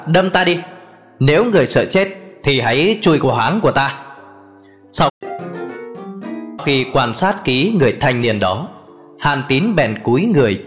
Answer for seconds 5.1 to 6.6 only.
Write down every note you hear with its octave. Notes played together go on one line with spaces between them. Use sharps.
G4 D#5 F5
C#3 F3 F#3 G#3 F#4 G#4
C4 F4 A4 A#4
B3 F#4 A4 A#4
F#3 G3 G4
A#3 D#4 E4 G#4